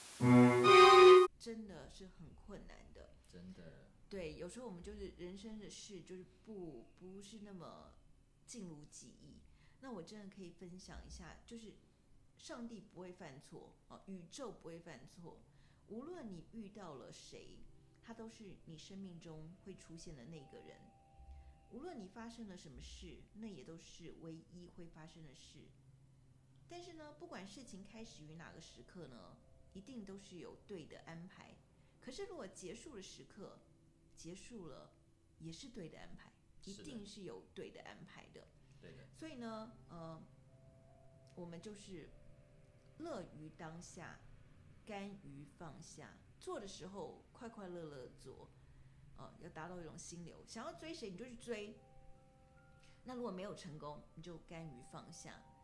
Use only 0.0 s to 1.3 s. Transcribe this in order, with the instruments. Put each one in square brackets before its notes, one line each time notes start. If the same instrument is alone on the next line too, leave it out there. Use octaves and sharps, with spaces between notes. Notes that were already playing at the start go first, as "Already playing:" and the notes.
[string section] B2
F#4 G4 G5 C6 D#6